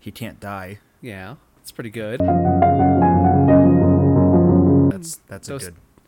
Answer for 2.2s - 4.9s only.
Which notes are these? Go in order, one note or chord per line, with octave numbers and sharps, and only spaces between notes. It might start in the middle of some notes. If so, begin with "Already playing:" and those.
Already playing: F#2 D#5
F3 F5
F#2 F#5
C#3 F5
F#2 F#5
F3
G#5
F#2
F#5
C#3
F#2 D#5
F3
F#2
C#3
F#2
F3
F#2
C#3